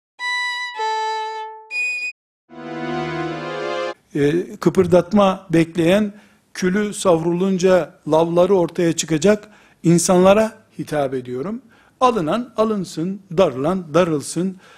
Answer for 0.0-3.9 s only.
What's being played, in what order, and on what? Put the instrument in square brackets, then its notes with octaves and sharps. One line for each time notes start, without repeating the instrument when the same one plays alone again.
[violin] B5
A4
D#7
[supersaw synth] D#2 B3 E4 F4 F#5
F4 G#4 C5 D5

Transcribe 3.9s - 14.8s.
e, kıpırdatma bekleyen, külü savrulunca lavları ortaya çıkacak insanlara hitap ediyorum. Alınan alınsın, darılan darılsın.